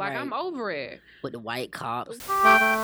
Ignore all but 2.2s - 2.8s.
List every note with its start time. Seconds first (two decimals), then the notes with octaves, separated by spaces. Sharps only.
2.28 G4
2.44 A3 G5
2.61 A3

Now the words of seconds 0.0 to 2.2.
Like, Right. I'm over it. With the white cops.